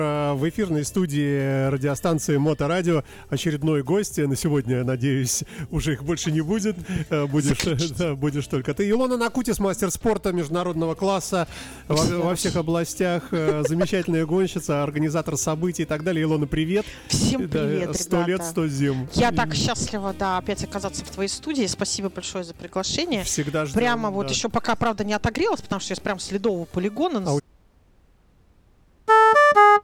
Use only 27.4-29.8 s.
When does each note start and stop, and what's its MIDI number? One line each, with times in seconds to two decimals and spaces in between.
29.09 29.32 69
29.35 29.51 74
29.56 29.76 68